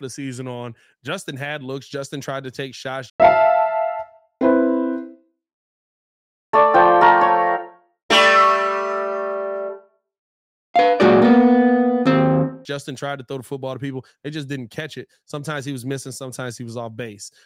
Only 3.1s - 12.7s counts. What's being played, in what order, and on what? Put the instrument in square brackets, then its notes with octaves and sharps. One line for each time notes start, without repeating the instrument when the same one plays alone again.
[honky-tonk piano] E5 F5 A5
[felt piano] C4 E4 B4
[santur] A3 D5
F3 G5
A3 A#4
C#5
[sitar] G3 A3 G4
[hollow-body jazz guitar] B4 F5
F#2 A#2 G#3 F#4 D5
A#3 B3
D#2 C4